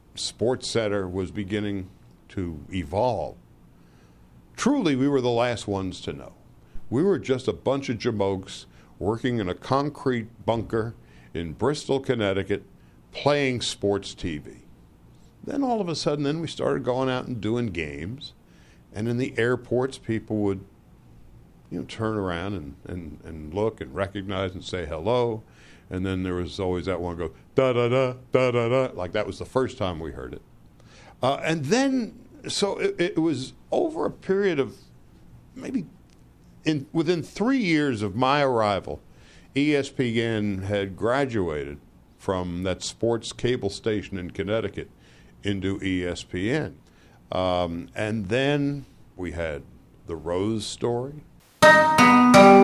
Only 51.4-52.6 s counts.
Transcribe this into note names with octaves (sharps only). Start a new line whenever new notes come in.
D#4
B3
G3